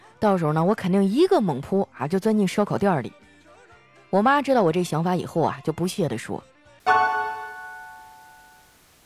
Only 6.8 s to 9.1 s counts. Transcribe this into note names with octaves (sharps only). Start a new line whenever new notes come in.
F#5 A5 C#6 F#6